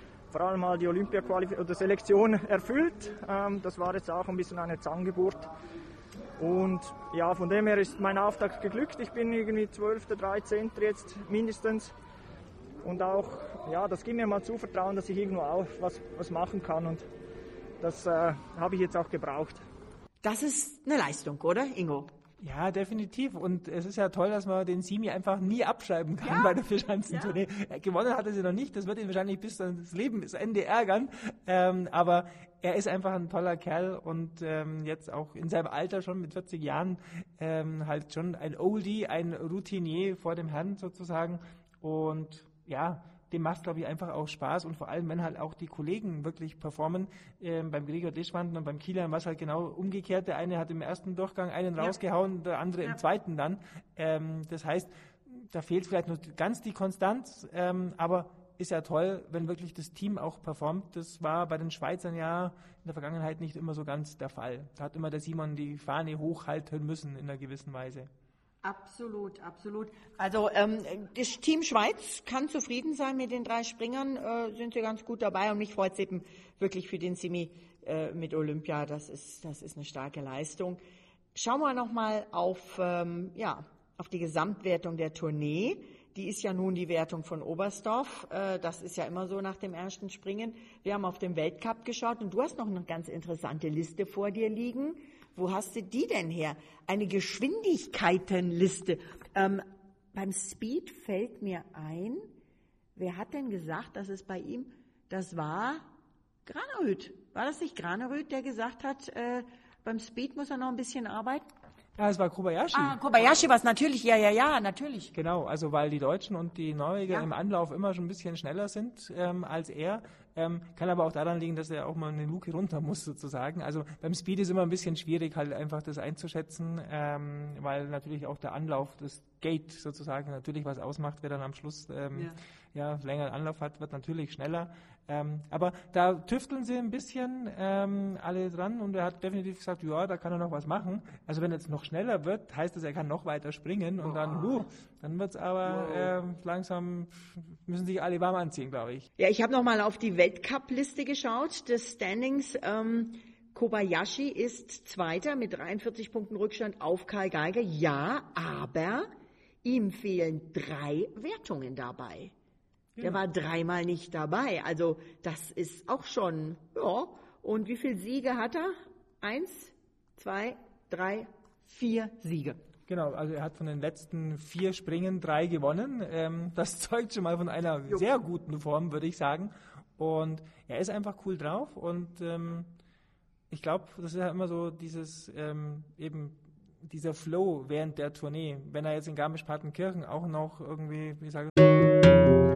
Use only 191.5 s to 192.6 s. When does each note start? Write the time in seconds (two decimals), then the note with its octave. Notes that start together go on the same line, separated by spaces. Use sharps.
191.57 D#3 F#3
191.80 D#3
192.03 F2 C#3
192.26 C3